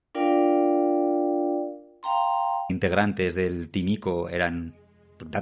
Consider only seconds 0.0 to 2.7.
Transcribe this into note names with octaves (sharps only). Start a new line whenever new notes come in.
D4 F4 A#4 D5 F5 G5
F5 G5 A#5 C6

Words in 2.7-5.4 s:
integrantes del Timico eran da